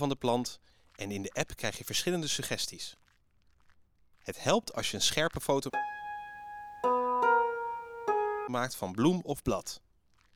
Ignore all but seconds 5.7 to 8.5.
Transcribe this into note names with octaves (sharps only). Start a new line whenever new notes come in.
G#5
B3
A#4
G#4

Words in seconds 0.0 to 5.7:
van de plant en in de app krijg je verschillende suggesties. Het helpt als je een scherpe foto